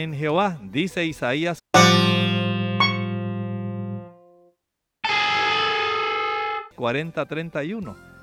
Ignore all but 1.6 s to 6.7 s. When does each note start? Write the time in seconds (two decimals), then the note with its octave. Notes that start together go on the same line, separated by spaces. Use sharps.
1.74 A2 F3 G3 D5 F#5
2.80 C#6
5.05 G#4 A4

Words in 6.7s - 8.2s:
40:31,